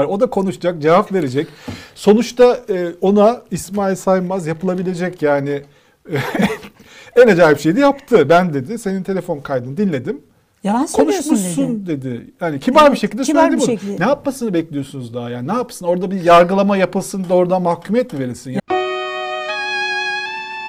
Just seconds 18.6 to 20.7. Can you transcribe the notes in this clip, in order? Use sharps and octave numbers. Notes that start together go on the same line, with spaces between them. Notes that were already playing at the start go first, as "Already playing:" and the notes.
F#4 D#5
G#5
A5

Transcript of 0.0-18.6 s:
O da konuşacak, cevap verecek. Sonuçta e, ona İsmail Saymaz yapılabilecek yani en acayip şeyi de yaptı. Ben dedi senin telefon kaydını dinledim. Yalan Konuşmuşsun dedi. dedi. Yani kibar bir Evet, şekilde kibar söyledi bir bunu. şekilde. Ne yapmasını bekliyorsunuz daha yani? Ne yapsın? Orada bir yargılama yapılsın da oradan mahkumiyet mi verilsin yani?